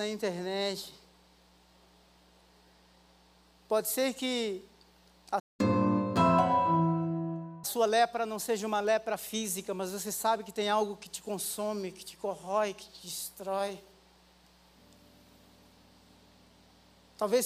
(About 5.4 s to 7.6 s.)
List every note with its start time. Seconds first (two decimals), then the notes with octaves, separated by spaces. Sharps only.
5.60 G2 A#2 C5
6.16 F2 C5 E5 B5
6.38 C#5 F#5 B5
6.66 E3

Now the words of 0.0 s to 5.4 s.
na internet, pode ser que a